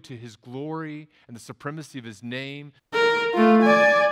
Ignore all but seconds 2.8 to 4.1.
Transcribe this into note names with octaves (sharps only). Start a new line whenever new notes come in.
A#4
A3 F4
D5 G#5